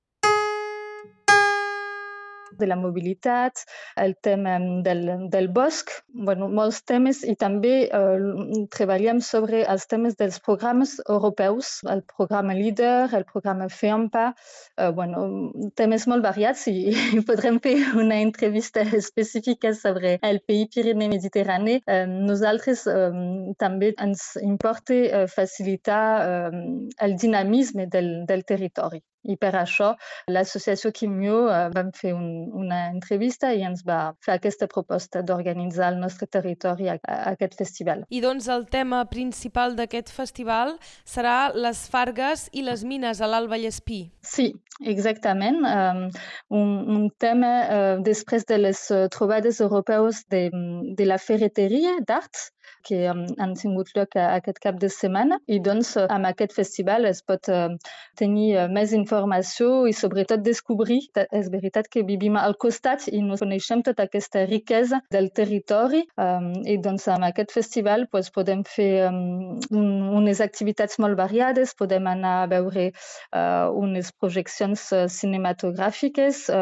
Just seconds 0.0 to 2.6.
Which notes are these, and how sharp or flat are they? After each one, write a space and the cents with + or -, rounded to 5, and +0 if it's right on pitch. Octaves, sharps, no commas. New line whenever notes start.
G#4 +20
G#4 -35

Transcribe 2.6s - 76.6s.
de la mobilitat, el tema del, del bosc, bueno, molts temes i també eh, treballem sobre els temes dels programes europeus, el programa LEADER, el programa FEAMPA, eh, bueno, temes molt variats i, i podrem fer una entrevista específica sobre el Pays Pyrénées-Mediterrani. Eh, nosaltres eh, també ens importa eh, facilitar eh, el dinamisme del, del. I per això l'associació Quimio uh, vam fer un, una entrevista i ens va fer aquesta proposta d'organitzar al nostre territori a, a aquest festival. I doncs el tema principal d'aquest festival serà les fargues i les mines a l'Alt Vallespí. Sí, exactament. Um, un, un tema uh, després de les uh, trobades europeus de, de la ferreteria d'arts que um, han tingut lloc aquest cap de setmana i doncs amb aquest festival es pot uh, tenir uh, més informació i sobretot descobrir. És veritat que vivim al costat i no coneixem tota aquesta riquesa del territori um, i doncs amb aquest festival pues, podem fer um, un, unes activitats molt variades, podem anar a veure unes projeccions cinematogràfiques,